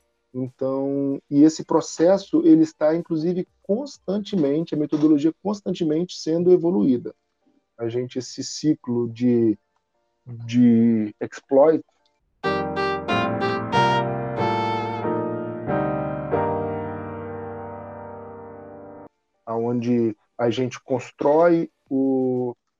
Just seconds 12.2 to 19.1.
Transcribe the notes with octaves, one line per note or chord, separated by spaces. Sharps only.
F2 D#3 G3 G4
G4
A#1 A2 G3 C4 F4
G4
C2 C3 G3 A#3 F4 A#4
A2 G3 A#3 F4 A4
A#2 F3 A3 D#4 A#4
D2 C3 G3 C4 D#4
G2 D#3 A#3 D#4 A#4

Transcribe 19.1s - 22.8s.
aonde a gente constrói o